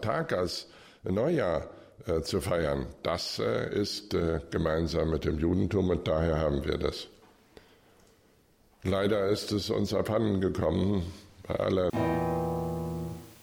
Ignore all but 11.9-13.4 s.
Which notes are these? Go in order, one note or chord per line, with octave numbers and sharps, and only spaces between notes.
E2 A#2 B3 D#5 G5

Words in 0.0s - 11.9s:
Tag als Neujahr zu feiern, das ist gemeinsam mit dem Judentum und daher haben wir das. Leider ist es uns abhanden gekommen, bei aller